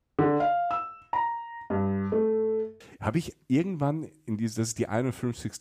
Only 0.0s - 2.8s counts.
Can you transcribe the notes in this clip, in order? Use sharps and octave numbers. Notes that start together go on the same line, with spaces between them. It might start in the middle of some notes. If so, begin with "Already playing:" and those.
D3
F5
E6
A#5
G2
A3